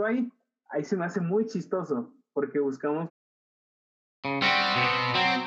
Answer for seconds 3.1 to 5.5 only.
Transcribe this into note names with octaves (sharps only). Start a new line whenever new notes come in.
C#3
G3 C4 F#4
B2
F#3 C4